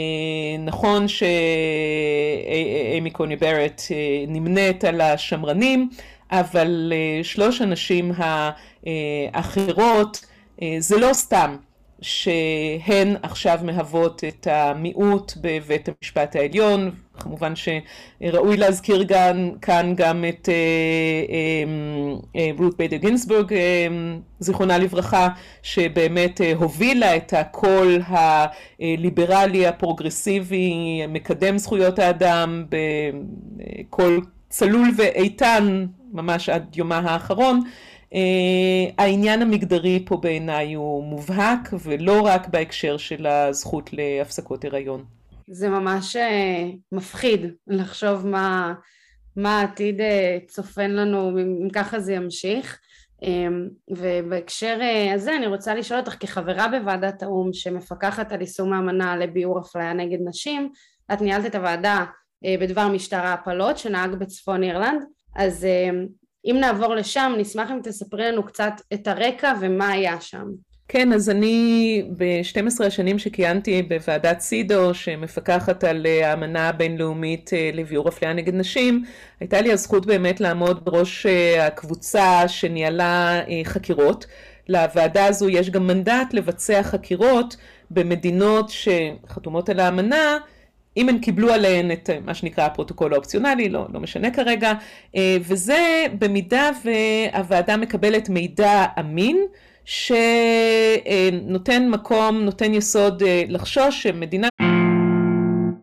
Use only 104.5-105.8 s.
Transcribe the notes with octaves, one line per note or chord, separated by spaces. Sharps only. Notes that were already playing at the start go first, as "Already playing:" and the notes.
A2 F3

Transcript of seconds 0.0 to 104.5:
נכון שאימי קוני ברט נמנית על השמרנים, אבל שלוש הנשים האחרות זה לא סתם שהן עכשיו מהוות את המיעוט בבית המשפט העליון, כמובן שראוי להזכיר גם, כאן גם את אה, אה, אה, רות ביידר גינסבורג, זיכרונה לברכה, שבאמת הובילה את הקול הליברלי הפרוגרסיבי, מקדם זכויות האדם, בקול צלול ואיתן ממש עד יומה האחרון. Uh, העניין המגדרי פה בעיניי הוא מובהק ולא רק בהקשר של הזכות להפסקות הריון. זה ממש uh, מפחיד לחשוב מה, מה העתיד uh, צופן לנו אם ככה זה ימשיך. Um, ובהקשר uh, הזה אני רוצה לשאול אותך כחברה בוועדת האו"ם שמפקחת על יישום האמנה לביאור אפליה נגד נשים, את ניהלת את הוועדה uh, בדבר משטר ההפלות שנהג בצפון אירלנד, אז uh, אם נעבור לשם, נשמח אם תספרי לנו קצת את הרקע ומה היה שם. כן, אז אני ב-12 השנים שכיהנתי בוועדת סידו שמפקחת על אה, האמנה הבינלאומית אה, לביאור אפליה נגד נשים, הייתה לי הזכות באמת לעמוד בראש אה, הקבוצה שניהלה חקירות. לוועדה הזו יש גם מנדט לבצע חקירות במדינות שחתומות על האמנה אם הן קיבלו עליהן את מה שנקרא הפרוטוקול האופציונלי, לא, לא משנה כרגע, אה, וזה במידה והוועדה מקבלת מידע אמין שנותן מקום, נותן יסוד אה, לחשוש שמדינה